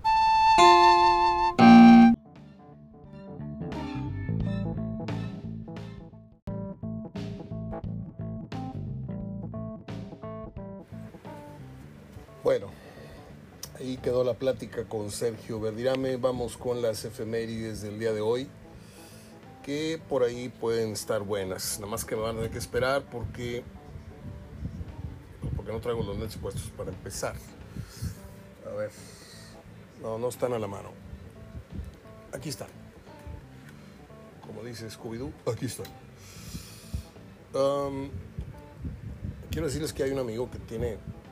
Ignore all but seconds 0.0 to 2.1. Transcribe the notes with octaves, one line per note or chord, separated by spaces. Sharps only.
A5
F4
A#1 G5